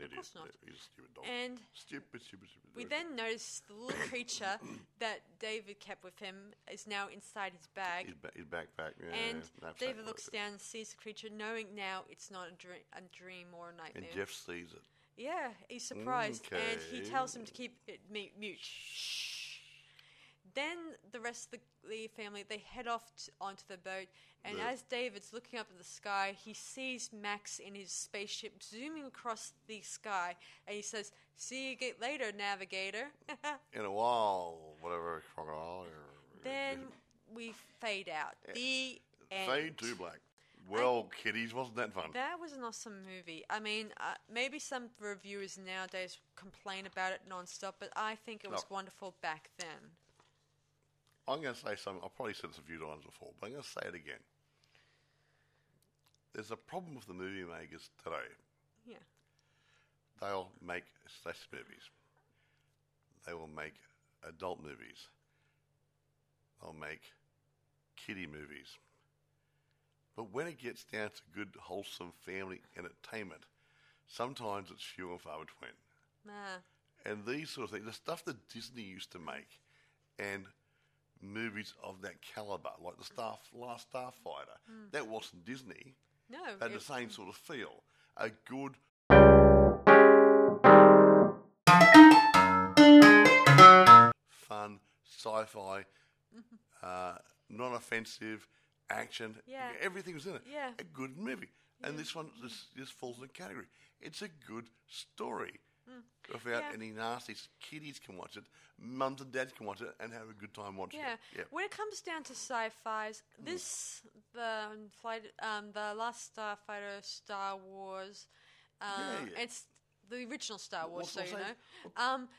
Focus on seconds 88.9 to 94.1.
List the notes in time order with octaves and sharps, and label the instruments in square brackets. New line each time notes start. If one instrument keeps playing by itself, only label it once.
[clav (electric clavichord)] C#2 G3 G5
G#3 C#4 G4
D#3 G3 G#3 C4
[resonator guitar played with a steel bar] F3
E5
D#4
A5
F#2
D4
G#3
C5
C#3
F#3
A#2